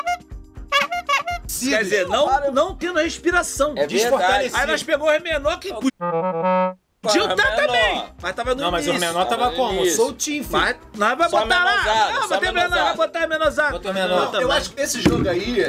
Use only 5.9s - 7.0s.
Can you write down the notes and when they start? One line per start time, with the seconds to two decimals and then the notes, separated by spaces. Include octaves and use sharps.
6.01 F3
6.12 E3
6.22 F#3
6.32 E3
6.42 F#3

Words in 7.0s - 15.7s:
cara, estar também. Mas tava no Não, mas o menor tava tava como? Soltinho, filho. Mas nós vai Só botar lá. Não, ter menor, vai botar menosado. Bota menor. Eu acho que esse jogo aí.